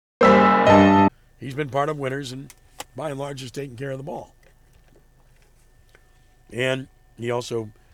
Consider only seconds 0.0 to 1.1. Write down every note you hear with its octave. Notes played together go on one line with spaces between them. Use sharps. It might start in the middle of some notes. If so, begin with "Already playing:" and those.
F#1 G3 A#3 C5 E6 B6
G2 D#5 A5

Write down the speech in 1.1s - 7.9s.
he's been part of winners and by and large has taking care of the ball. And he also